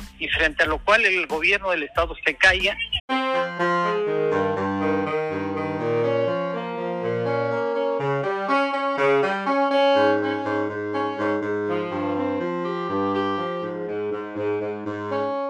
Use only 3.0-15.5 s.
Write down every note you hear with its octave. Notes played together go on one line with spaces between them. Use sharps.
C4
F3
F3
G#3
D#3
G2
G2
D#3
D#3
G2
D#3
A#2
C#4
F3
A#3
F3
A#2
C#4
A#3
C#4
C#3
G3
C#4
C#4
C#3
G3
C#4
C#4
G#2
C#4
G#2
G#2
C#4
G#2
G#2
F3
G2
C4
F3
G4
G2
G4
F3
G#2
G#2
G#2
G#2
G#2
G#2
C#4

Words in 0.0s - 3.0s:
y frente a lo cual el gobierno del Estado se calla